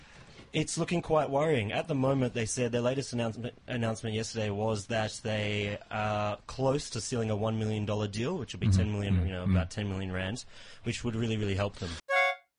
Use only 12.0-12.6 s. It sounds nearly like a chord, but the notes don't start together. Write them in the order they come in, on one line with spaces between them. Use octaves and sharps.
C#5 F#5 F5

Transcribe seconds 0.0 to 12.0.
It's looking quite worrying. At the moment, they said their latest announcement, announcement yesterday was that they are close to sealing a $1 million deal, which would be 10 mm-hmm. million, you know, about mm-hmm. 10 million rand, which would really, really help them.